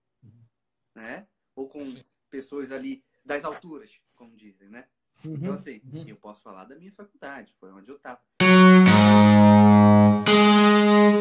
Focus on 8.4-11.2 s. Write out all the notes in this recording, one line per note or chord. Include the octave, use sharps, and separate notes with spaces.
F#3
G#2
G#3